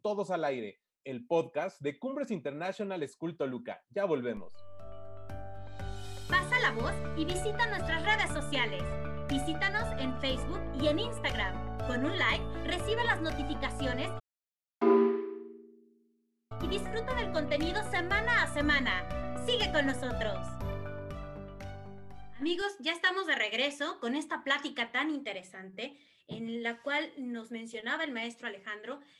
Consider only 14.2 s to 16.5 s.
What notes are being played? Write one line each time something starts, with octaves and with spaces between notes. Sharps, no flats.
A#3 E4 G4 G#4